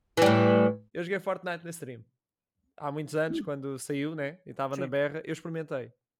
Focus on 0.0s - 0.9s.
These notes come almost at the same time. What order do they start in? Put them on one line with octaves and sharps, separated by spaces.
E3 G3 A2